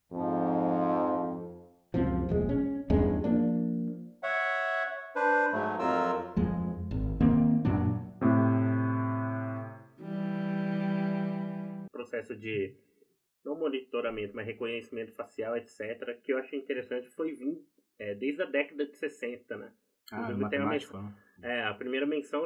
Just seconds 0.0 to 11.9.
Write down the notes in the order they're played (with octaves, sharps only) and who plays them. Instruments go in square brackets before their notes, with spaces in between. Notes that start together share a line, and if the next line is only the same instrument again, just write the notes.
[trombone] F2 [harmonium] G#2 F3
[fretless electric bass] C#2 F#2 C3 F3
E1 A#1 G#3
C#4
E2 G2 G#3 C#4
F3 A#3 D4
[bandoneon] C#5 E5 F#5
D4 B4 C5
G#2 F#3 A3
F2 F#3 F4 A#4 E6
[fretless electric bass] F2 F3 G#3
G#1
D#3 A#3 C4
F#2 A#2 F#3 D4
[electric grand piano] A2 C3
[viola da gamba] E3 G3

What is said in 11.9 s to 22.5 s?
processo de, não monitoramento, mas reconhecimento facial, etc., que eu achei interessante, foi vir é, desde a década de 60, né? Ah, tem uma matemático, né? É, a primeira menção,